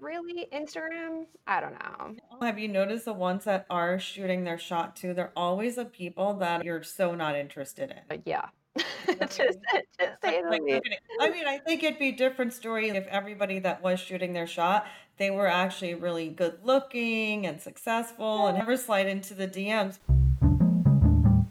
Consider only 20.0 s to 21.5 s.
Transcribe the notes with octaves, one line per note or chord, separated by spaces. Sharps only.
C2
D#1 C#2 F#2 D4
F3 G#3 A#3
C#3 G3 G#3
D#2 A2 G#3 D4
D#2 A2 G3